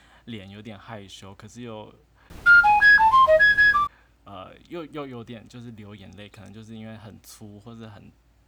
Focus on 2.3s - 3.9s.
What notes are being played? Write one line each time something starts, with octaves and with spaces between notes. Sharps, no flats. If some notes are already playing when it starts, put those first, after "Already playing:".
F6
G#5
G#6
A5
C6
D#5
G#6
G#6
D6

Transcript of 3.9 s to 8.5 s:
呃，又又有点就是流眼泪，可能就是因为很粗或者很